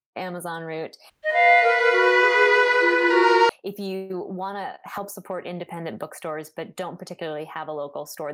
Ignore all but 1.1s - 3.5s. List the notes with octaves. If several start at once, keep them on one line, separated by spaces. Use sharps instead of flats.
D#5
B4 F5
A#4
F#4
G#4
F4
F4
F#4 A#4